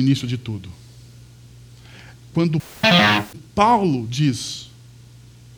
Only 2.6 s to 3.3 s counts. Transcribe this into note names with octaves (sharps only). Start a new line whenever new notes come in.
A3
F3
G#2